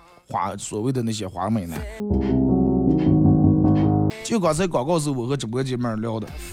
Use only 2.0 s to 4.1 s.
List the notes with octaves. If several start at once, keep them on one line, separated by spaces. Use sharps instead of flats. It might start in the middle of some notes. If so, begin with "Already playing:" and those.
Already playing: G#3
C2
C3
F#3
F#3
D#3
G#1
G#1
G#1
G#1
G#2